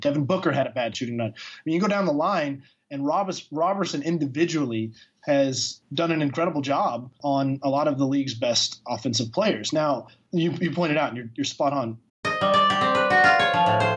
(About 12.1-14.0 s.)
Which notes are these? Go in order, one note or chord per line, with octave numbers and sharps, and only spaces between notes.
D#5
G3
D5
G4
C4
B4
F#4
F4
C#5
F3
A2
C5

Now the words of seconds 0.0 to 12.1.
Devin Booker had a bad shooting night. I mean, you go down the line, and Roberson individually has done an incredible job on a lot of the league's best offensive players. Now, you, you pointed out, and you're, you're spot on.